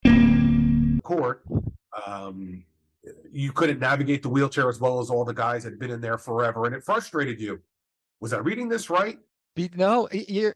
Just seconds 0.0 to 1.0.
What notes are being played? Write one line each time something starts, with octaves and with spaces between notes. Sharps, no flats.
D1 A#3 C4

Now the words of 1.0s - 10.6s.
court. Um, you couldn't navigate the wheelchair as well as all the guys had been in there forever, and it frustrated you. Was I reading this right? Be- No, you're